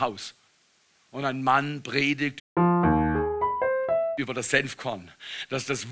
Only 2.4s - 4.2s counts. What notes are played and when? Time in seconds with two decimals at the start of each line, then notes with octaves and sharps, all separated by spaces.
2.57 F3
2.83 D#2
3.15 G#4
3.41 B5
3.62 C5
3.89 E5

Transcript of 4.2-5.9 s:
über das Senfkorn, dass das